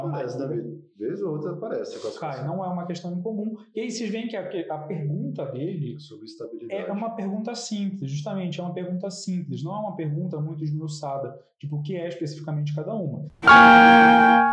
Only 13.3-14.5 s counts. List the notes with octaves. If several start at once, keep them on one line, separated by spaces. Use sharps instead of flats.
A#3 G5 G#5 C#6 F6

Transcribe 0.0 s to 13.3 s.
uma né. Vitor? Vez ou outra aparece a classificação. Cai, não é uma questão incomum. E aí vocês veem que a, a pergunta dele Sobre estabilidade. É uma pergunta simples, justamente, é uma pergunta simples, não é uma pergunta muito esmiuçada, tipo, o que é especificamente cada uma.